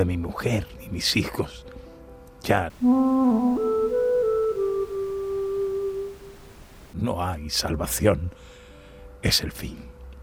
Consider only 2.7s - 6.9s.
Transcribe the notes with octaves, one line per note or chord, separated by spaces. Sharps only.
B3
C4
B3
A3
B3
A4
B4
A4
G4
G4